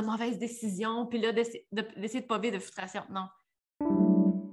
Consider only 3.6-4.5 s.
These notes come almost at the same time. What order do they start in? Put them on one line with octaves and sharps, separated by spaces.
D4 E4 G3 F#3 A3